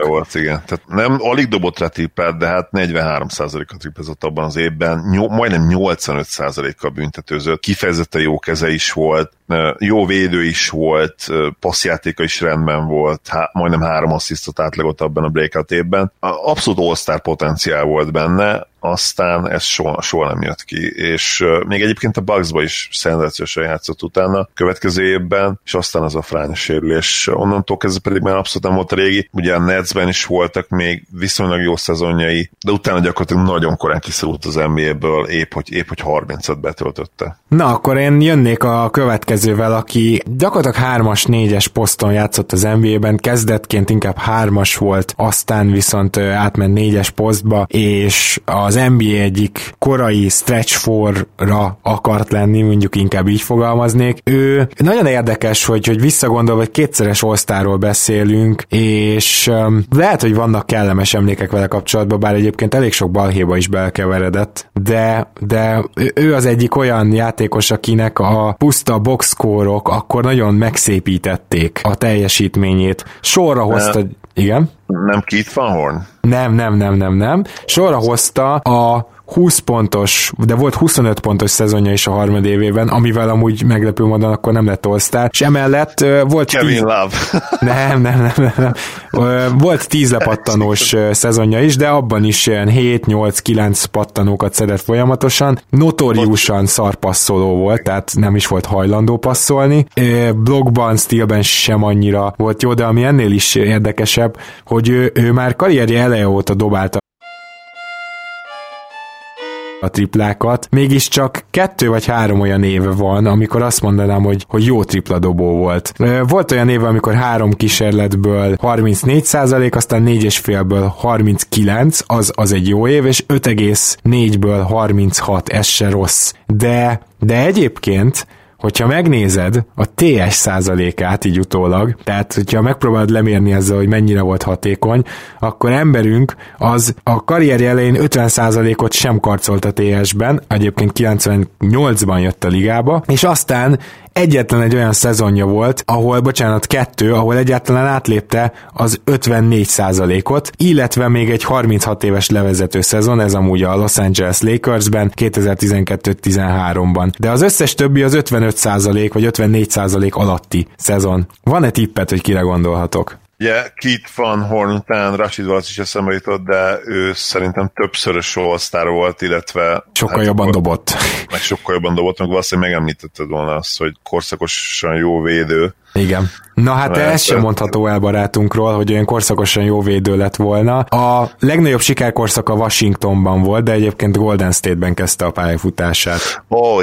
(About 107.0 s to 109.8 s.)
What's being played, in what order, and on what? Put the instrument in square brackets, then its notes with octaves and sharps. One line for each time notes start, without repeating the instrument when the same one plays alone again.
[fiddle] F5
F5
D5 G#5
A5
D#4 B4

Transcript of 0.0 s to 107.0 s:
Volt, igen. Tehát nem alig dobott rá tippet, de hát 43%-a trippezott abban az évben, Nyom, majdnem 85%-kal büntetőzött, kifejezetten jó keze is volt, jó védő is volt, passzjátéka is rendben volt, há, majdnem három asszisztot átlagot abban a breakout évben. Abszolút all potenciál volt benne, aztán ez soha, soha nem jött ki, és uh, még egyébként a Bugsba is szenzációsan játszott utána következő évben, és aztán az a frányos sérülés, onnantól kezdve pedig már abszolút nem volt régi, ugye a Netsben is voltak még viszonylag jó szezonjai, de utána gyakorlatilag nagyon korán kiszorult az NBA-ből, épp hogy, épp hogy 30-at betöltötte. Na, akkor én jönnék a következővel, aki gyakorlatilag 3-as, 4-es poszton játszott az NBA-ben, kezdetként inkább 3-as volt, aztán viszont átment 4-es posztba, és a az NBA egyik korai stretch forra akart lenni, mondjuk inkább így fogalmaznék. Ő nagyon érdekes, hogy, hogy visszagondolva, hogy kétszeres osztáról beszélünk, és um, lehet, hogy vannak kellemes emlékek vele kapcsolatban, bár egyébként elég sok balhéba is belkeveredett, de, de ő az egyik olyan játékos, akinek a puszta boxkórok akkor nagyon megszépítették a teljesítményét. Sorra hozta Igen? Nem Keith Van Horn? Nem, nem, nem, nem, nem. Sorra hozta a 20 pontos, de volt 25 pontos szezonja is a harmad évében, amivel amúgy meglepő módon akkor nem lett all és emellett uh, volt Kevin tíz... Love. nem, nem, nem, nem, nem. Uh, volt 10 lepattanós szezonja is, de abban is ilyen 7-8-9 pattanókat szedett folyamatosan. Notoriusan szarpasszoló volt, tehát nem is volt hajlandó passzolni. Uh, blogban, stílben sem annyira volt jó, de ami ennél is érdekesebb, hogy ő, ő már karrierje eleje óta dobálta